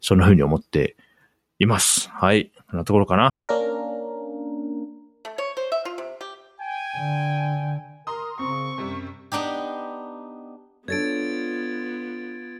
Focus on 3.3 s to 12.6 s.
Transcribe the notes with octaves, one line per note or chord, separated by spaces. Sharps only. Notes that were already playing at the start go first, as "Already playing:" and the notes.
A#3 C#4 D4 A#4
A3
C#5
C5
E5
F4
C3
G4
G5 G#5
D3
A#4 A#5 C6 D#6
C#3 C4 C#6
F#2 C3 G3
B3 D4 D#4 G4
B3 D4 F4 A4 C#5 G#6 A6 D7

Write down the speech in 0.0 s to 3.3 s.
そんな風に思っています。はい。こんなところかな。